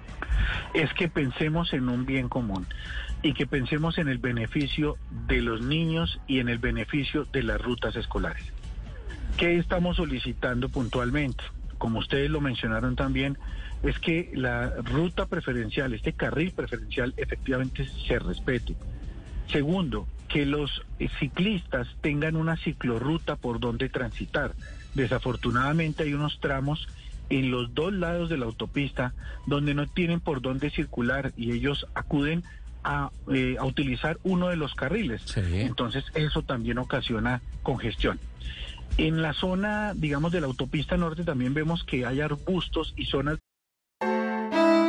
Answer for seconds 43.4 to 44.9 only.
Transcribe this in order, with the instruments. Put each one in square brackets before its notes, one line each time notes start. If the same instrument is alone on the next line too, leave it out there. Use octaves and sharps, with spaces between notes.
[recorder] A3 [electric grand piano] F#4 C5 A5
[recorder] G#3 [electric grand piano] D4 [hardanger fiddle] E4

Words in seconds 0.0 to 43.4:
es que pensemos en un bien común y que pensemos en el beneficio de los niños y en el beneficio de las rutas escolares. ¿Qué estamos solicitando puntualmente? Como ustedes lo mencionaron también, es que la ruta preferencial, este carril preferencial, efectivamente se respete. Segundo, que los ciclistas tengan una ciclorruta por donde transitar. Desafortunadamente hay unos tramos en los dos lados de la autopista donde no tienen por dónde circular y ellos acuden a, eh, a utilizar uno de los carriles. Sí. Entonces eso también ocasiona congestión. En la zona, digamos, de la autopista norte también vemos que hay arbustos y zonas